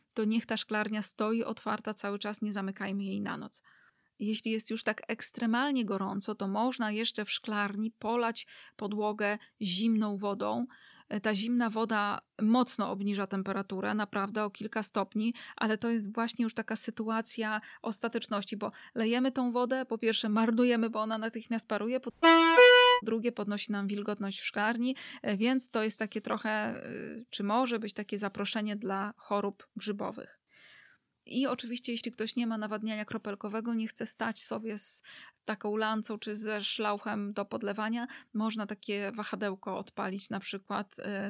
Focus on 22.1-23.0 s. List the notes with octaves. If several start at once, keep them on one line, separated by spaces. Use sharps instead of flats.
E4
B4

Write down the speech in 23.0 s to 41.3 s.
drugie podnosi nam wilgotność w szklarni, więc to jest takie trochę, y, czy może być takie zaproszenie dla chorób grzybowych. I oczywiście, jeśli ktoś nie ma nawadniania kropelkowego, nie chce stać sobie z taką lancą czy ze szlauchem do podlewania, można takie wahadełko odpalić na przykład.